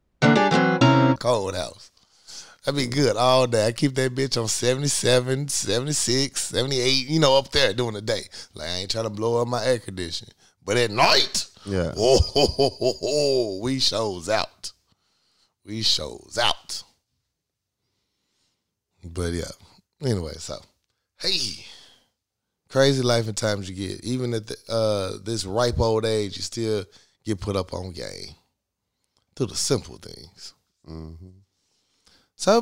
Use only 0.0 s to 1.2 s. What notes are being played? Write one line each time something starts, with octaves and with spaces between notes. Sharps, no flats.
D3 E3 A#3 D4
G3 D4 G4 G#4 D5
E3 F#3 C4 B4
D#2 C3 C4 C#4 E4 A#5